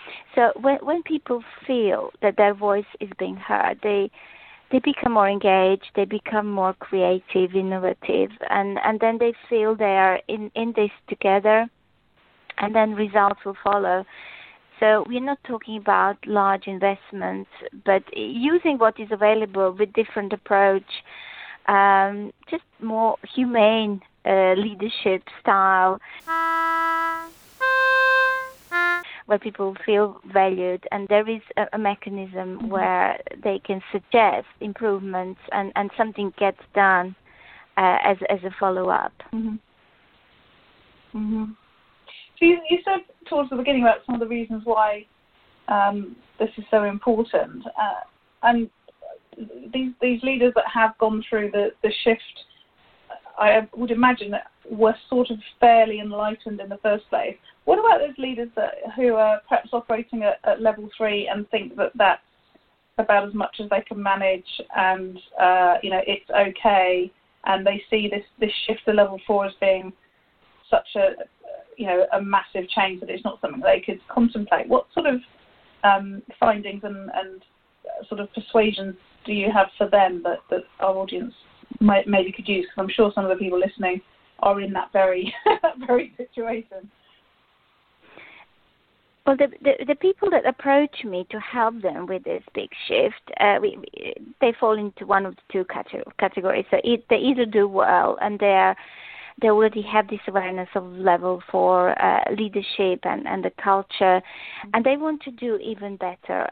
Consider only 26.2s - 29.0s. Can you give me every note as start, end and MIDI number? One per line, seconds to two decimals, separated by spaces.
26.29 27.26 64
27.62 28.50 72
28.73 28.96 65